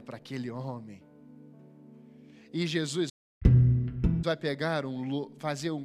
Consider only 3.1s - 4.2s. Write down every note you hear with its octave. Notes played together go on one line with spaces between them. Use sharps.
B2
E3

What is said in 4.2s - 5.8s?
vai pegar um fazer